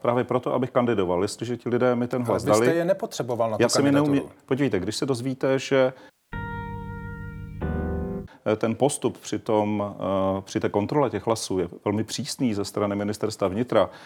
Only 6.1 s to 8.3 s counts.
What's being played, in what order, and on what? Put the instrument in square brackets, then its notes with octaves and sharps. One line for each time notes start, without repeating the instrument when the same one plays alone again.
[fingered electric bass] D#1 G#1 G2 [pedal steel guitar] A#4
[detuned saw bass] D#2 [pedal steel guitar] F3 G3 B3